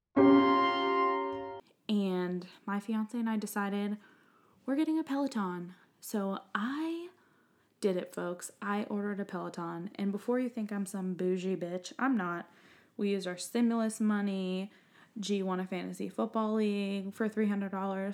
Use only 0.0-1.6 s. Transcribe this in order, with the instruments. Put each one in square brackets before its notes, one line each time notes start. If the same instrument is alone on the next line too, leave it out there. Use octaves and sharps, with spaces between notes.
[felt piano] C#4 G4 [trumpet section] F4 A#5 C6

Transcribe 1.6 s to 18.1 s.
and my fiance and I decided we're getting a Peloton. So I did it, folks. I ordered a Peloton, and before you think I'm some bougie bitch, I'm not. We used our stimulus money. G won a fantasy football league for $300.